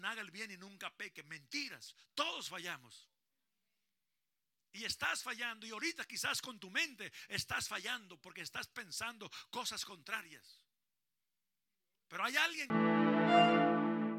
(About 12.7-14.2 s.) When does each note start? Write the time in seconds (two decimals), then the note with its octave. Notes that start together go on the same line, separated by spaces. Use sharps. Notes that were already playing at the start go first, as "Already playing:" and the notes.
Already playing: E3 A3 D4
13.26 F5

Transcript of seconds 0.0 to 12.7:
haga el bien y nunca peque. Mentiras. Todos fallamos. Y estás fallando. Y ahorita quizás con tu mente estás fallando porque estás pensando cosas contrarias. Pero hay alguien